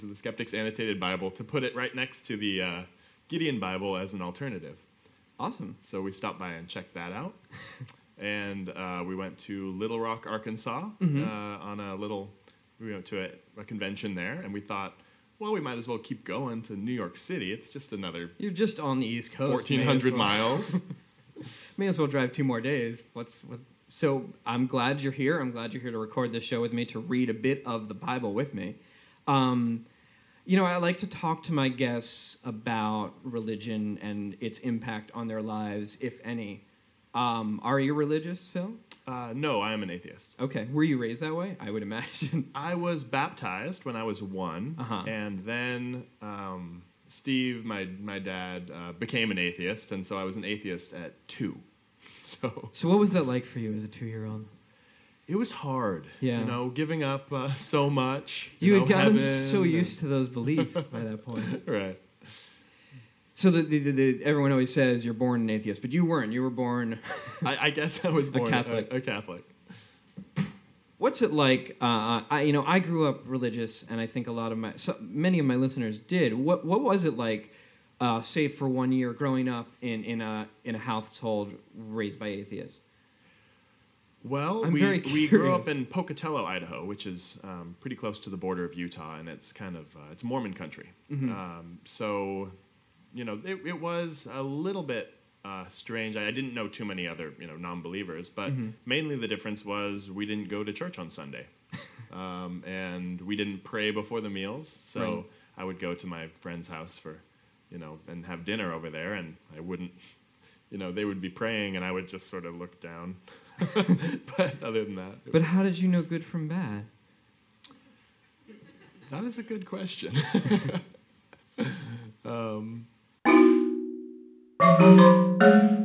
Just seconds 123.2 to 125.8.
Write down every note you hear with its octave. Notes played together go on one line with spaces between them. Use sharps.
B3 D#4 E4 F#4
E3 F3 E5 C#6 D6
F#3 E4 G4 C#5 A#5
C5 B5 C6 D6
G#3 A3 G#4 C#5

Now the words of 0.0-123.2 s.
of the Skeptics Annotated Bible to put it right next to the uh, Gideon Bible as an alternative. Awesome. So we stopped by and checked that out. and uh, we went to Little Rock, Arkansas Mhm. uh, on a little, we went to a, a convention there, and we thought, well, we might as well keep going to New York City. It's just another You're just on the East Coast. 1,400 well- miles. May as well drive two more days. What's what? So I'm glad you're here. I'm glad you're here to record this show with me to read a bit of the Bible with me. Um, you know, I like to talk to my guests about religion and its impact on their lives, if any. Um, are you religious, Phil? uh, no, I am an atheist. Okay. Were you raised that way? I would imagine. I was baptized when I was one, Uh-huh. and then um, Steve, my my dad, uh, became an atheist, and so I was an atheist at two. So So, what was that like for you as a two-year-old? it was hard, Yeah. you know, giving up uh, so much. You, know, had gotten so and- used to those beliefs by that point. right. So the, the, the, everyone always says you're born an atheist, but you weren't. You were born. I, I guess I was born a Catholic. A, a Catholic. What's it like? Uh, I you know I grew up religious, and I think a lot of my so, many of my listeners did. What what was it like? Uh, say for one year growing up in, in a in a household raised by atheists. Well, I'm we, we grew up in Pocatello, Idaho, which is um, pretty close to the border of Utah, and it's kind of uh, it's Mormon country. Mhm. Um, so, you know, it, it was a little bit uh, strange. I, I didn't know too many other you know non-believers, but Mhm. mainly the difference was we didn't go to church on Sunday. um, and we didn't pray before the meals. So Right. I would go to my friend's house for, you know, and have dinner over there, and I wouldn't, you know, they would be praying, and I would just sort of look down. but other than that, But how did you know good from bad? That is a good question. um,